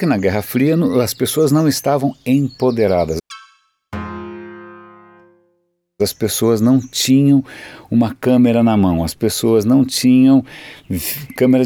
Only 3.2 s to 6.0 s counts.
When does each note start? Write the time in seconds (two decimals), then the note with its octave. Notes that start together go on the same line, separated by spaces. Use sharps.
3.30 C#6 E6 G6
3.93 F2 G#2 F3